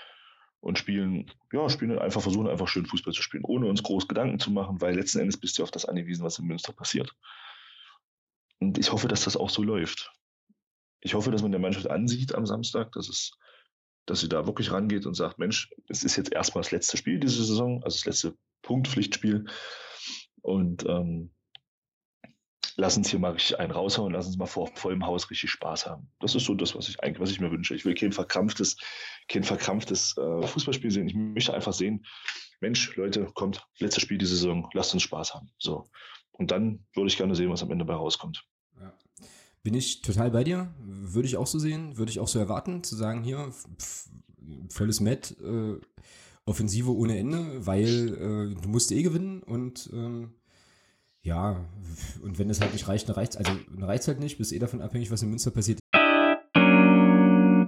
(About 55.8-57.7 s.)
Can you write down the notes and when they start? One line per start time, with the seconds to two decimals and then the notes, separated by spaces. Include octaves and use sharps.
55.94 D4 E4 G4 D#5 E5
56.56 F#3 A#3 C#4 D4